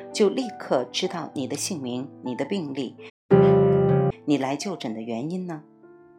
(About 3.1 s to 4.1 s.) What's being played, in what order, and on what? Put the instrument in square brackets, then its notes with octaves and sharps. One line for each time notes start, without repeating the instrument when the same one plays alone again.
[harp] F2 C#3 F3 [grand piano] G3
[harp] C#3 F3